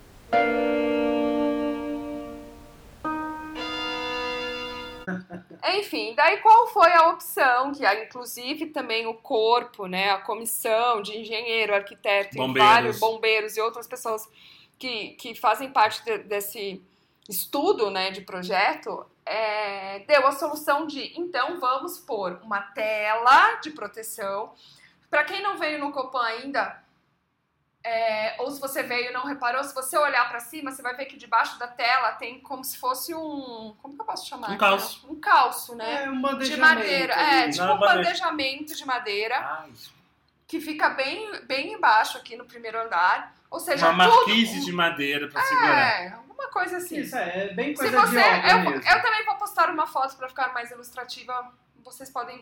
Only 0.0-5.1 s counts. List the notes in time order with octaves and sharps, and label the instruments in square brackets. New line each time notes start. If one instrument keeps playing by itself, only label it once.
[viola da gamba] A#3 [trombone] D4 [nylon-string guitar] A#4 B4 D5 [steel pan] F5
[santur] D#4
[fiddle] B3 F5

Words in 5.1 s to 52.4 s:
Enfim, daí qual foi a opção que, inclusive, também o corpo, né, a comissão de engenheiro, arquiteto, Bombeiros. vários bombeiros e outras pessoas que, que fazem parte de- desse estudo, né, de projeto, é, deu a solução de, então, vamos pôr uma tela de proteção. Para quem não veio no Copan ainda, é, ou se você veio e não reparou, se você olhar para cima, você vai ver que debaixo da tela tem como se fosse um. Como que eu posso chamar? Um calço. Um calço, né? É um de bandejamento madeira. É, ali. tipo um bandeja. bandejamento de madeira Ai, que fica bem, bem embaixo aqui no primeiro andar. Ou seja, uma tudo. marquise de madeira pra segurar. É, alguma coisa assim. Isso é bem Se coisa você. de obra Eu, eu também vou postar uma foto pra ficar mais ilustrativa, vocês podem